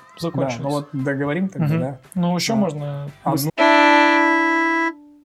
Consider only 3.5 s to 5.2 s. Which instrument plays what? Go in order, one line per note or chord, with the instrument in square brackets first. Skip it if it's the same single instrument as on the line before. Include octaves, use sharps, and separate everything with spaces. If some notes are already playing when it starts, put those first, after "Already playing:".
[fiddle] D4 [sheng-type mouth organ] E4 E5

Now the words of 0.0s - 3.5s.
закончились. Да, ну вот договорим тогда, Мгм. да? Ну, еще Да. можно Одну?